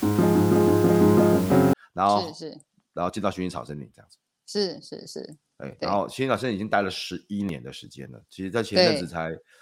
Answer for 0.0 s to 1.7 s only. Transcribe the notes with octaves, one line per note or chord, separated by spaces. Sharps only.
G#2
F3 G#3
G#2
F3 G#3
G#2
F3
G#3
G#2
F3 G#3
F#2
C#3 F#3 C4